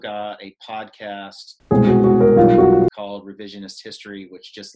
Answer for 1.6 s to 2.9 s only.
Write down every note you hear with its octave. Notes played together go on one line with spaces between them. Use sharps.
C2 B2 G#3 C4 G#4
F#4
F#4
A#4
B1 B2 G3 F4
F#4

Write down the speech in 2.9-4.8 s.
called Revisionist History, which just